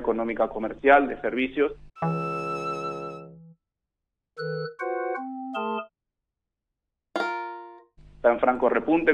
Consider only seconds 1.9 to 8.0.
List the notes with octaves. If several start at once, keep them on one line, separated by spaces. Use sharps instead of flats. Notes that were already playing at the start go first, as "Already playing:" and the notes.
C#2 E3 E6
D#3 A4 B4 F#6
F4 F#4 B4 C5 F#5
C4
A3 G#4 A#4 A5 C6
F4 A#4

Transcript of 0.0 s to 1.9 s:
económica comercial, de servicios,